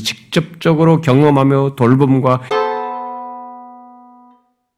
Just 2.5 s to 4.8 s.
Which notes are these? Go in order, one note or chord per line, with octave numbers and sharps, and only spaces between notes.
B3 A4 C5 A5